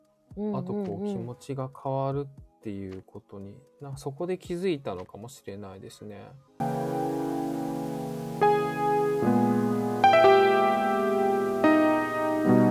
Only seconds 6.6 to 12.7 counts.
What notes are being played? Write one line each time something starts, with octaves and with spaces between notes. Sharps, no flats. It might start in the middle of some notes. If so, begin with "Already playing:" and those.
Already playing: C#3 E3 A#3 G5
G#4 G#5
A#2 G#3 B3
G5
E5
G4 G5
D#4 D#5
B2 G3 B3